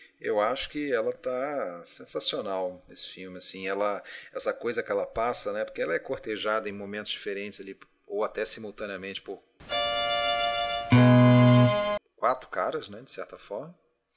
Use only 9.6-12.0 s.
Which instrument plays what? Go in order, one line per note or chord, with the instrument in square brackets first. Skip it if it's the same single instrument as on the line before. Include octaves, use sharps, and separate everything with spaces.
[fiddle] D5 F5
[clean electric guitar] B2 [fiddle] G#3 C6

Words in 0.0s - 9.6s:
eu acho que ela tá sensacional nesse filme, assim, ela essa coisa que ela passa, né? Porque ela é cortejada em momentos diferentes ali, ou até simultaneamente por